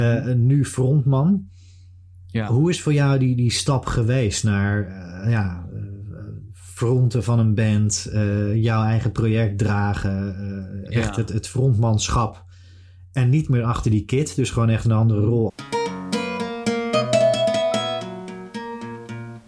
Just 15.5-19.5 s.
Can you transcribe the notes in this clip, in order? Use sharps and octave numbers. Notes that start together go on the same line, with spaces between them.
C#3
A#4
F#2
A#3 B4
A#3
A#3
B2 D#5
E5
B3
E5
B3
E5
A#2 E5
F#3
A#2
A#3
A#2
A#2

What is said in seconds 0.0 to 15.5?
-hmm. uh, nu frontman. Ja. Hoe is voor jou die, die stap geweest naar, ja, fronten van een band, uh, jouw eigen project dragen, uh, echt het, het frontmanschap. En niet meer achter die kit, dus gewoon echt een andere rol,